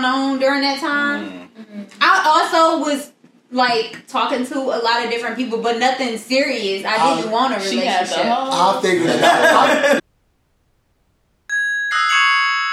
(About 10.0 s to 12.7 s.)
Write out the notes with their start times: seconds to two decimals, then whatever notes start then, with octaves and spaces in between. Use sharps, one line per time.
11.50 G#6
11.91 D#6 E6 F#6 A#6 C7
12.09 C#6 G#6 C7 C#7 F7 F#7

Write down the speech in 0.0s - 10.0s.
on during that time. Mm. I also was like talking to a lot of different people, but nothing serious. I didn't Um, want a She had relationship. whole. I figured it out. I,